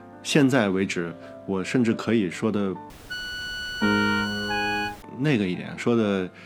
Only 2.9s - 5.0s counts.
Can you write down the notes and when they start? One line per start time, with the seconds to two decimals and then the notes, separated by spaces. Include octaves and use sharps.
3.10 F#6
3.82 G#2 A#4
4.50 G#5